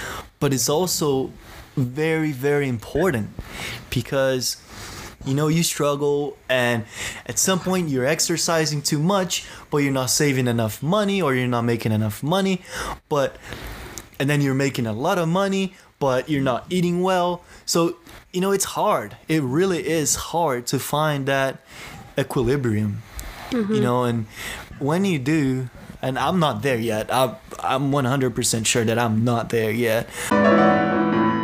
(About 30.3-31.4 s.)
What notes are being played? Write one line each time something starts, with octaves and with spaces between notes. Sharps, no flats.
G#2 B4 D5
C#5 E5
E3
D5 F#5
G#2
E3
A2